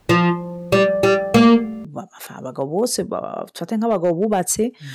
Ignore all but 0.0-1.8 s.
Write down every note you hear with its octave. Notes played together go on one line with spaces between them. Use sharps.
F3
G3
G3
A#3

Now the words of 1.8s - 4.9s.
ba- abagabo bose ba- dufate nk'abagabo bubatse